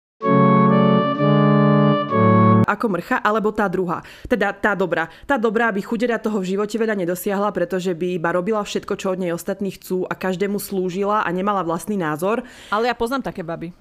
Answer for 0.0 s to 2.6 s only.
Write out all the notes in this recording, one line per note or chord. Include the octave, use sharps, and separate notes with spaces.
C#3 F#3 A3 C#5
D5
D3 G#3 D5
A2 F#3 A3 C#5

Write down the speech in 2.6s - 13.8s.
ako mrcha, alebo tá druhá. Teda tá dobrá. Tá dobrá by chudera toho v živote veľa nedosiahla, pretože by iba robila všetko, čo od nej ostatní chcú a každému slúžila a nemala vlastný názor. Ale ja poznám také baby.